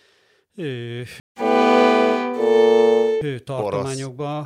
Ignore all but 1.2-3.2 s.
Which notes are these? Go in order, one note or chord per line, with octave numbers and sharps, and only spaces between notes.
A2 B3 G4 B4
A#2 A4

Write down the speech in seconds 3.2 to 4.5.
tartományokban.